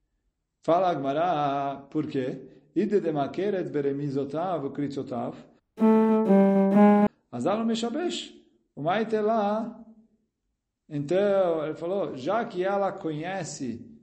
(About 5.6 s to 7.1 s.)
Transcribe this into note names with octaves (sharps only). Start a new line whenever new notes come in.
A3
G3
G#3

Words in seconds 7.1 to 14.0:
azar meshabesh. Lá, então, ele falou, já que ela conhece